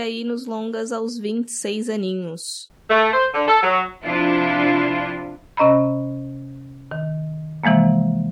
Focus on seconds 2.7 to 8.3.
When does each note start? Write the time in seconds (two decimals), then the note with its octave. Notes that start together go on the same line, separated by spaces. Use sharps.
2.90 A3
3.13 C5
3.34 D3
3.48 A4
3.63 F#3
4.03 C3 F3 D4 E4 F4
5.57 C3 C#4 D#5 A#5 B5
6.91 D#3
7.64 C3 E3 F3 G#3 A#3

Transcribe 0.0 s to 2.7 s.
aí nos longas aos 26 aninhos,